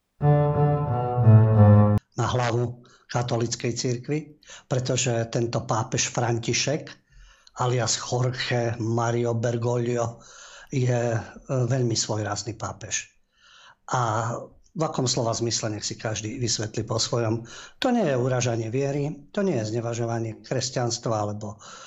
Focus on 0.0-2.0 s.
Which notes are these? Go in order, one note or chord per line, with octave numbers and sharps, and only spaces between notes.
D3
D3
B2
A2
G#2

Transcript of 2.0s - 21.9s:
na hlavu katolíckej cirkvi, pretože tento pápež František alias Jorge Mario Bergoglio je e, veľmi svojrázny pápež. A v akom slova zmysle nech si každý vysvetlí po svojom. To nie je uražanie viery, to nie je znevažovanie kresťanstva alebo e,